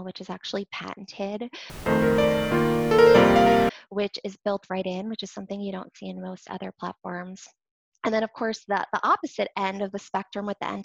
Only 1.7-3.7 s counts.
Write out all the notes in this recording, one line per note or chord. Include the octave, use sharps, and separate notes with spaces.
F2 D#3 A3 D#4 C5
A#4
D5
D#3 A#3 F4
A4
A#4
C5
F2 C3 G3 A#3 F4 D5
F5
A#4